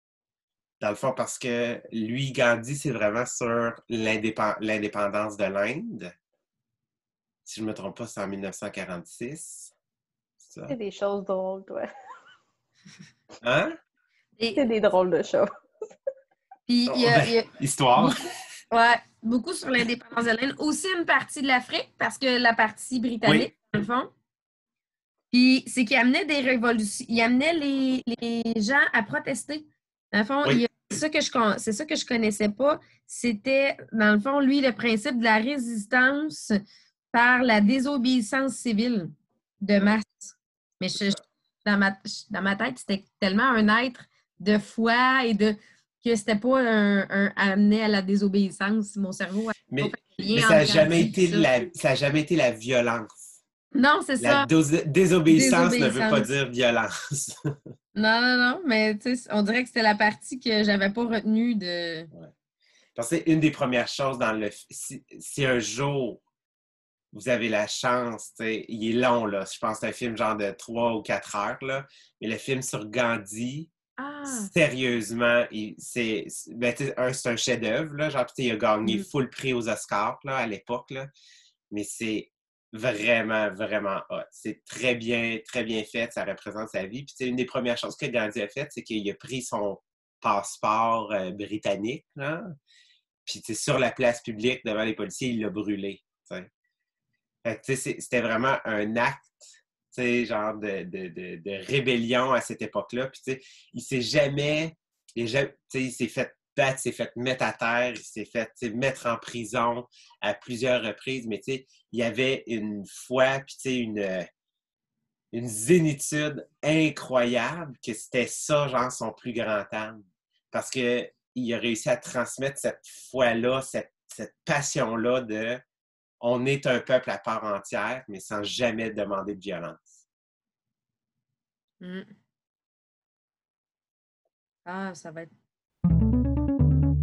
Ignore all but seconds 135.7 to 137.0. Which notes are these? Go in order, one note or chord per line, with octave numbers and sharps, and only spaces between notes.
F3
C#2 B2 E3
A3
B3
C#4
D4
C#4
D#2 D3 B3
C4
C#4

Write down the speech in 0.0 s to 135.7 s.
Dans le fond, parce que lui, Gandhi, c'est vraiment sur l'indépen- l'indépendance de l'Inde. Si je ne me trompe pas, c'est en 1946. C'est ça? C'est des choses drôles, toi. Hein? Et C'est des drôles de choses. Puis, il y a- il y a- Histoire. Ouais, beaucoup sur l'indépendance de l'Inde. Aussi une partie de l'Afrique, parce que la partie britannique, dans le fond. Puis c'est qu'il amenait des révolutions. Il amenait les, les gens à protester. Dans le fond, Oui. il y a- c'est ça que je c'est ça que je connaissais pas. C'était, dans le fond, lui, le principe de la résistance par la désobéissance civile de masse. Mais je- je- dans, ma, dans ma tête, c'était tellement un être de foi et de que c'était pas un, un amené à la désobéissance. Mon cerveau a Mais, pas fait mais ça n'a jamais, été ça. la, ça a jamais été la violence. Non, c'est ça. désobéissance ne veut pas dire violence. Non, non, non, mais on dirait que c'était la partie que j'avais pas retenue de. Parce que c'est une des premières choses dans le. Si, si un jour vous avez la chance, il est long, là. Je pense que c'est un film genre de 3 ou 4 heures, là. Mais le film sur Gandhi, Ah! sérieusement, c'est. Ben, un, c'est un chef-d'œuvre. Genre, il a gagné Mm. full prix aux Oscars, là, à l'époque. Mais c'est vraiment, vraiment hot. C'est très bien, très bien fait. Ça représente sa vie. Puis, c'est une des premières choses que Gandhi a faites, c'est qu'il a pris son passeport euh, britannique, là. Puis, sur la place publique, devant les policiers, il l'a brûlé. c'était vraiment un acte, genre de, de, de, de rébellion à cette époque-là. Puis, tu sais, il s'est jamais, il, il s'est fait battre, il s'est fait mettre à terre, il s'est fait mettre en prison à plusieurs reprises, mais tu sais, il y avait une foi, puis tu sais, une, une zénitude incroyable que c'était ça, genre, son plus grand âme. Parce que il a réussi à transmettre cette foi-là, cette, cette passion-là de on est un peuple à part entière, mais sans jamais demander de violence. Mm. Ah, ça va être